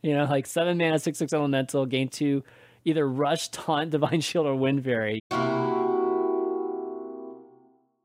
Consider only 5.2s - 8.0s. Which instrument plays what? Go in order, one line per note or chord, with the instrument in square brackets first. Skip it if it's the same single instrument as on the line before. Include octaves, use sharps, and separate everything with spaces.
[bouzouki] C3 A#3 E4 F#4